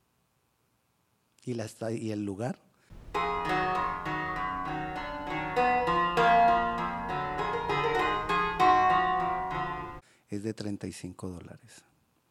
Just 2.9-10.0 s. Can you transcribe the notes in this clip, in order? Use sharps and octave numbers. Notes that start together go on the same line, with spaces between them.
F2 G#4
D#3 F#3
F2
D#3 F#3
F#2
D#3 F#3
F#2 D4
D#3 F#3
F2 B3
F3
F2 A#3
F3
F2
D3 F#3
F2 G#4
A#4
D3 F#3 G#4
A#4
F#4
G#2 G#4
F3 G#4
G#2 F#4
F3
F2
D3 F3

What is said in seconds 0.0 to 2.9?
y, la, y el lugar